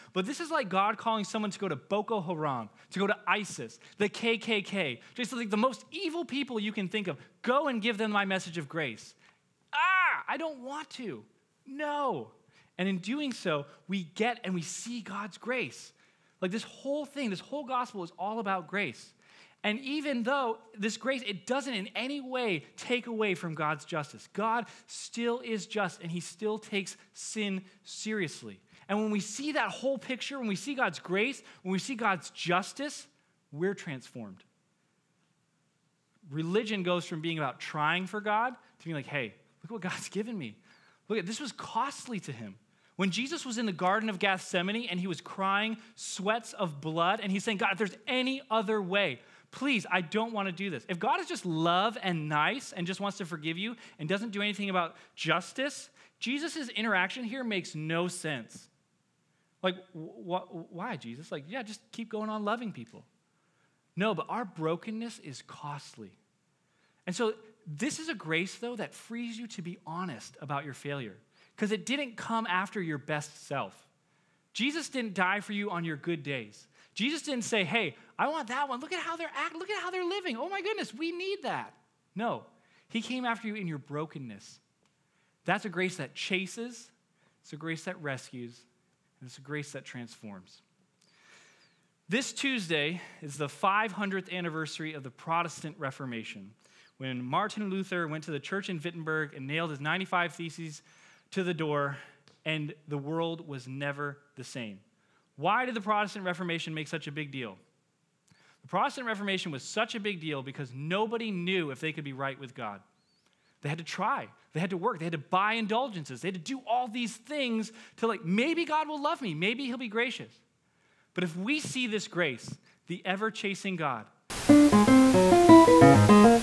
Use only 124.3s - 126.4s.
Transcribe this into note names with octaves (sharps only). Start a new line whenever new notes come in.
D4
G#3
C4
F#3
F4
E4
B4
C#3
G#2
G#3
A#3